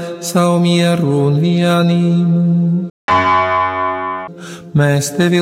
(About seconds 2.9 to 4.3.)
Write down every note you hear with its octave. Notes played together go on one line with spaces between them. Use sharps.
F#2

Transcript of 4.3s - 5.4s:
Mēs tevi